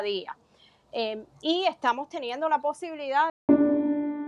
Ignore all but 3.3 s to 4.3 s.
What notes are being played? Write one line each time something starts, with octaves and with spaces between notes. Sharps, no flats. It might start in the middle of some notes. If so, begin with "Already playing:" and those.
D4